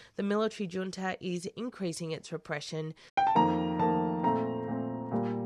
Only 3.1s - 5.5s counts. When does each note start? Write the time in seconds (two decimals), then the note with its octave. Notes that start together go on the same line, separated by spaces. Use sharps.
3.17 G5
3.27 A5
3.35 F2 D#3 A#3 A#5
3.79 F2 D#3 A#3 A5
4.23 A#2 A3 C4 A#5
4.68 A#2 A3 C4
5.11 A#2 G3 A#3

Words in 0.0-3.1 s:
the military junta is increasing its repression